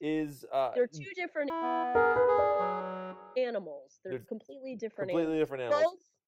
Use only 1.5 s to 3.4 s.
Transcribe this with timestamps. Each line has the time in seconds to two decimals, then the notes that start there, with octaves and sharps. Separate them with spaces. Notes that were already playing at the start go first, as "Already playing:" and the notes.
Already playing: E4
1.62 B3
1.95 G#4 A#4
2.16 B4
2.28 G#4
2.38 D5
2.59 F#3